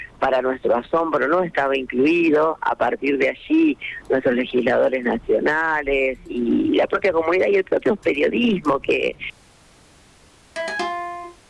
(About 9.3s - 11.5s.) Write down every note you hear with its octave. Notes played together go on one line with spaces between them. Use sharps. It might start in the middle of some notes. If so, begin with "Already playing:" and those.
E4
G#5
F4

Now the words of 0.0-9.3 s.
para nuestro asombro no estaba incluido, a partir de allí nuestros legisladores nacionales y la propia comunidad y el propio periodismo que,